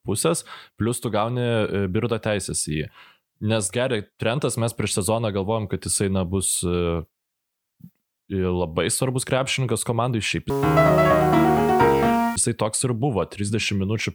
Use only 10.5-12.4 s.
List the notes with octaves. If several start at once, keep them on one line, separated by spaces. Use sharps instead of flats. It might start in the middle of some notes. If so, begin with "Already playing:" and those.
Already playing: C#3
D#2
E5
F#3 D#5
E5
C#5
D#2 D#5
F#4
A#3 E4
F#4
A#3 G#4
F#4
C#2 A#4
A#3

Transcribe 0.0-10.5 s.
pusės, plus tu gauni e, birdo teisės į jį. Nes gerai, Trentas mes prieš sezoną galvojom, kad jisai na, bus e, labai svarbus krepšininkas komandai, šiaip